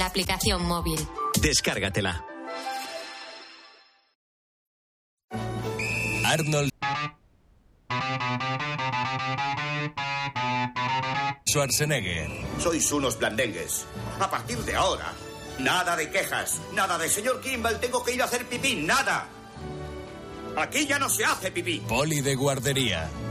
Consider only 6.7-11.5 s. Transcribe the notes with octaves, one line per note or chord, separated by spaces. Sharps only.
C#3
D3
B2
C3
B2
C3
D3
C3
B2
C3
C3
C#3
D3
C#3
B2
B2
C3
C3
C#3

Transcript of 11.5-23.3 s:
Schwarzenegger. Sois unos blandengues. A partir de ahora, nada de quejas, nada de señor Kimball, tengo que ir a hacer pipí, nada. Aquí ya no se hace pipí. Poli de guardería.